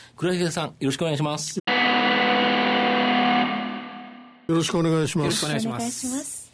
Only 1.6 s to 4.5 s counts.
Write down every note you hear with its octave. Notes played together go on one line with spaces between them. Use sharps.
G#2 B3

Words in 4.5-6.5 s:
よろしくお願いします。よろしくお願いします。